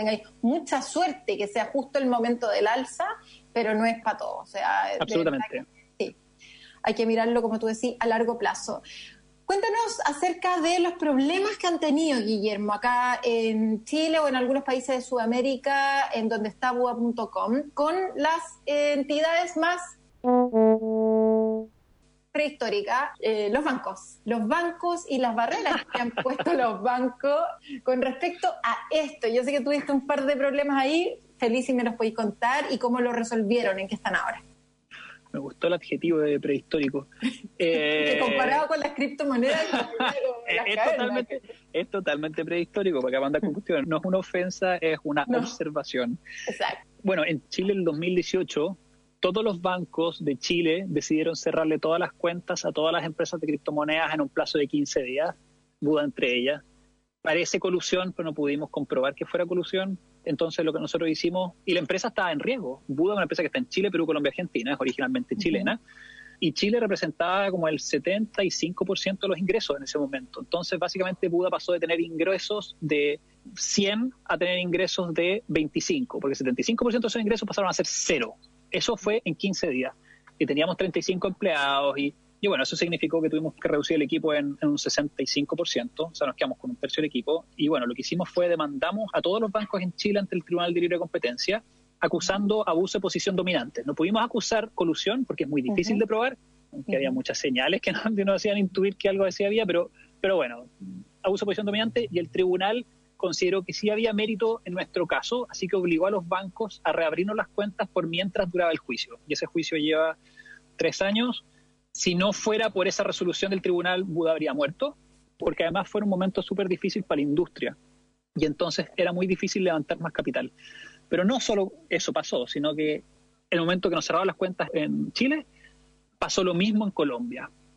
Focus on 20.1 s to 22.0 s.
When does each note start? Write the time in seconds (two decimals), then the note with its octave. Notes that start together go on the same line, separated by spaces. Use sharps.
20.25 B3
20.53 A3
20.82 A3